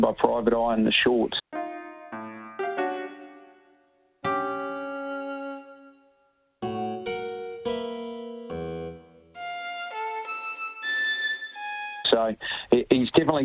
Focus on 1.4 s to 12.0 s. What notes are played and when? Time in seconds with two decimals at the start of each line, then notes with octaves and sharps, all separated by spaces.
1.53 D#4 F4
2.12 A2
2.59 G4 F5
2.77 C#4 D4 F#4
4.24 C#4 G4
6.63 A2 F#4
7.06 A#4 F#5
7.66 A#3 B4 E5
8.50 E2
9.38 F5
9.94 A4
10.28 E6
10.84 A6
11.54 G#5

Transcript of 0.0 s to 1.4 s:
by Private Eye in the short.